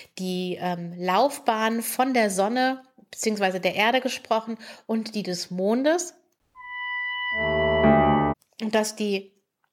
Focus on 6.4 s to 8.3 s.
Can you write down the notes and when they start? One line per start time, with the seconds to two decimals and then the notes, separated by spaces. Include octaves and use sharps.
6.57 B5
7.33 D#2 A3
7.83 D2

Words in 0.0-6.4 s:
die ähm, Laufbahn von der Sonne beziehungsweise der Erde gesprochen und die des Mondes.